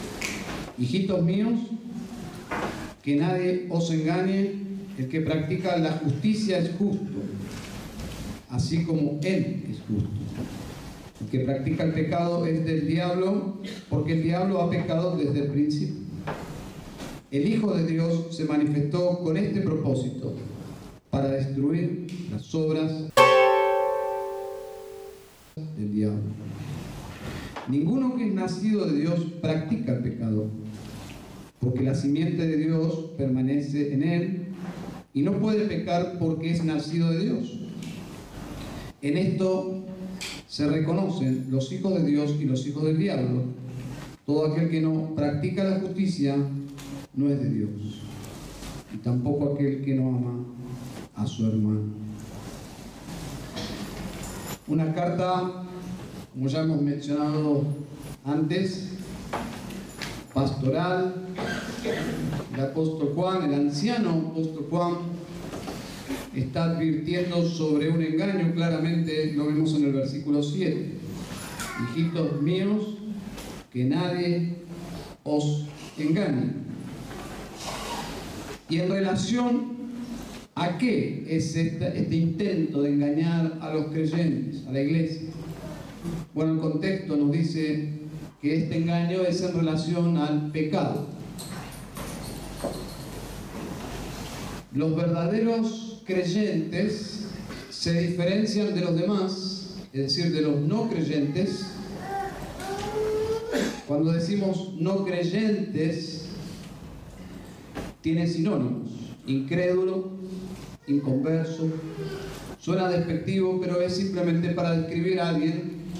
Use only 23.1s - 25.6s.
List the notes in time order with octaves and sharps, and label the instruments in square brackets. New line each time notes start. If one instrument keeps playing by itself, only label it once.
[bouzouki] G4 A4 C5 C#5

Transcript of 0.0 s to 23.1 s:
Hijitos míos, que nadie os engañe, el que practica la justicia es justo, así como Él es justo. El que practica el pecado es del diablo, porque el diablo ha pecado desde el principio. El Hijo de Dios se manifestó con este propósito, para destruir las obras